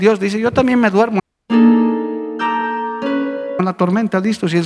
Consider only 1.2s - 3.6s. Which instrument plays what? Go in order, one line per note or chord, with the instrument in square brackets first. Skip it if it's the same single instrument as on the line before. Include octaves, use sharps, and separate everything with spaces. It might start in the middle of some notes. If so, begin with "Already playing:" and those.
[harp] A#3 D4 D#4 G#4 A4
A4 A#5 D6 E6 G6
C#4 B4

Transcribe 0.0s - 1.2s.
Dios, dice, yo también me duermo